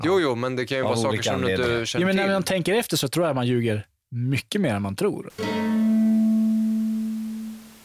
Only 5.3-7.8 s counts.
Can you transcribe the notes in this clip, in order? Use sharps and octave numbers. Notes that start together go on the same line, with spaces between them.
A3 C#4 D#4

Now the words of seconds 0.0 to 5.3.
Jo, jo, men det kan ju Av vara saker som du inte känner Ja, men när till. man tänker efter så tror jag man ljuger mycket mer än man tror.